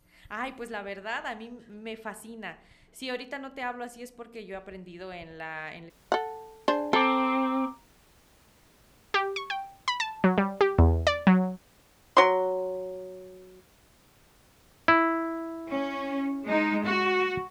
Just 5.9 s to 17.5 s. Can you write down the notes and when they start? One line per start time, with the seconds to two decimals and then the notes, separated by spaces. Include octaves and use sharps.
6.12 A4 F#5
6.68 D4 G#4 C5
6.93 C4 A4 A#5 D6
9.14 G4
9.36 C#6
9.50 G5
9.88 B5
10.00 A5
10.24 F#3
10.38 G3
10.61 G4
10.78 E2
11.07 D5
11.27 F#3
12.17 F#3 C6
14.88 E4
15.69 C#4
16.46 G#3 D#4
16.85 F#4